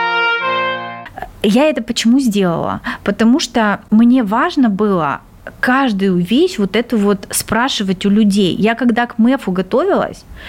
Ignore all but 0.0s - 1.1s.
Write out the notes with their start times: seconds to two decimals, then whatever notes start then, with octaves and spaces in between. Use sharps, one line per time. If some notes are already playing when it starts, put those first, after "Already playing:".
Already playing: F3 A#4
0.40 A#2 F3 C5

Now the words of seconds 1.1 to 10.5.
я это почему сделала? Потому что мне важно было каждую вещь вот эту вот спрашивать у людей. Я когда к МЭФу готовилась,